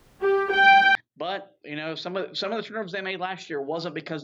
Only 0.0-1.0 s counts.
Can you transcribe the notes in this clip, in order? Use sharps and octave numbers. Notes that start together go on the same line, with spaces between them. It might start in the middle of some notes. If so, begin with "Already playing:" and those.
G4
G5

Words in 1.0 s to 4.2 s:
But you know, some of some of the turnovers they made last year wasn't because